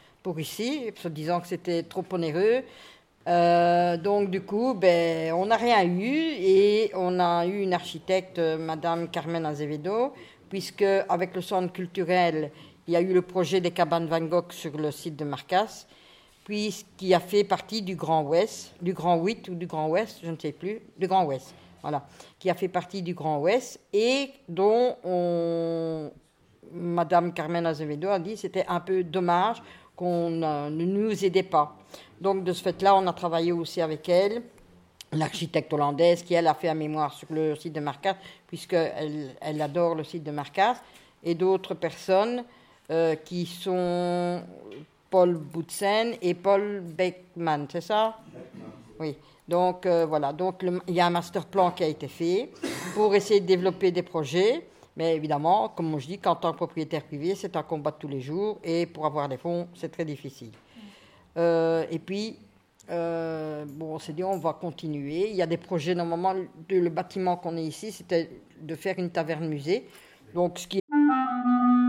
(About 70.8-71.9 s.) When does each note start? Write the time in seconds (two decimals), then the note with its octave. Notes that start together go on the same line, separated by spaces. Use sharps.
70.91 D4
71.08 C4
71.26 B3
71.43 B3
71.60 B3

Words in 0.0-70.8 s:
ici, se disant que c'était trop onéreux. donc du coup, ben, on n'a rien eu et on a eu une architecte, Madame Carmen Azevedo, puisque avec le centre culturel, il y a eu le projet des cabanes Van Gogh sur le site de Marcas qui a fait partie du Grand Ouest, du Grand 8 ou du Grand Ouest, je ne sais plus, du Grand Ouest, voilà, qui a fait partie du Grand Ouest et dont on, Madame Carmen Azevedo a dit c'était un peu dommage qu'on ne nous aidait pas. Donc de ce fait-là, on a travaillé aussi avec elle, l'architecte hollandaise qui elle a fait un mémoire sur le site de Marcas, puisqu'elle elle adore le site de Marcas, et d'autres personnes euh, qui sont Paul Boutsen et Paul Beckman, c'est ça? Oui. Donc euh, voilà, donc il y a un master plan qui a été fait pour essayer de développer des projets. Mais évidemment, comme je dis, qu'en tant que propriétaire privé, c'est un combat de tous les jours et pour avoir des fonds, c'est très difficile. Euh, et puis, euh, bon, on s'est dit, on va continuer. Il y a des projets, normalement, le bâtiment qu'on est ici, c'était de faire une taverne-musée. Donc, ce qui